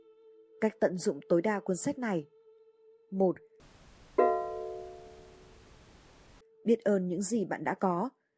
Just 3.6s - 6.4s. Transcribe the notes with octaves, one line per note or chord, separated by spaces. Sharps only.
F#4 A4 B4 D#5 F5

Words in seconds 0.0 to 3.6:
Cách tận dụng tối đa cuốn sách này 1.